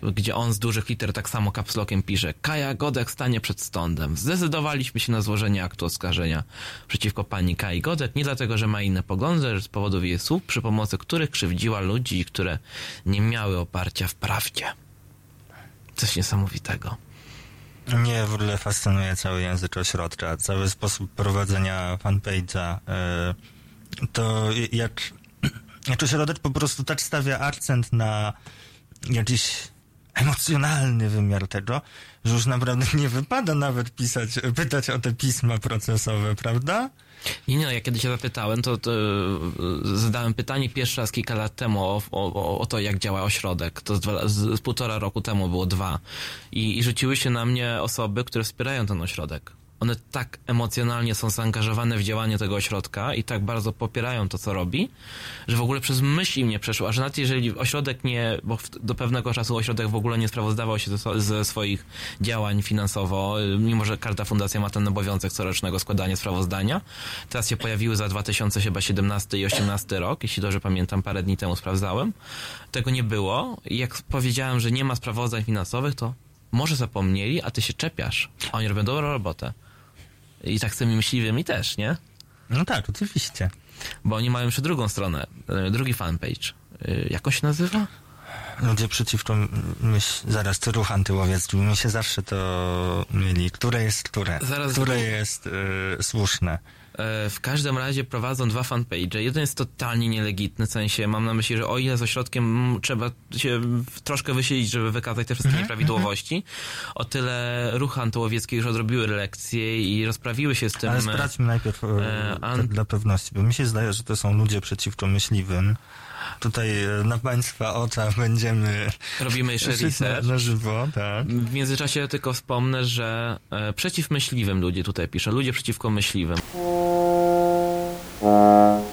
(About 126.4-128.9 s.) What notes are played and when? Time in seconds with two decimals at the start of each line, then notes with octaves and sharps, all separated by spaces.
126.55 F3
128.22 G#2